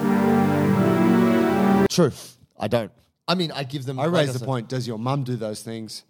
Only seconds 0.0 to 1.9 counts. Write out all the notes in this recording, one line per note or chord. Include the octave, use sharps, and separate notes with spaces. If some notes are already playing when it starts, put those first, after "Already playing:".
Already playing: G2 D3 G3 A#3
A#2 F#3 A#3 E4
F#4
F#2 C#3 G3 G4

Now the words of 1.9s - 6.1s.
True. I don't. I mean, I give them. I like raised the point, does your mum do those things?